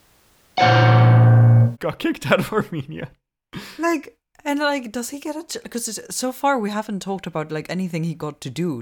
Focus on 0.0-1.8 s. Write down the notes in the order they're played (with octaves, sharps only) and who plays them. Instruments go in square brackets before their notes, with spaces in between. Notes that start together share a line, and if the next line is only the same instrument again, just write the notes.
[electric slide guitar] A#2 C5 C#5 F#5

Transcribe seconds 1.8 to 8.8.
Got kicked out of Armenia. Like, and like, does he get a? Because so far we haven't talked about like anything he got to do.